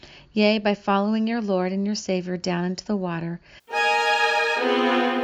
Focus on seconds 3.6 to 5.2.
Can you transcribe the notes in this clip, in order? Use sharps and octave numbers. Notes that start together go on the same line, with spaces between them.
A#4 D#5 G#5 A#5
B3 C4 F4 G#4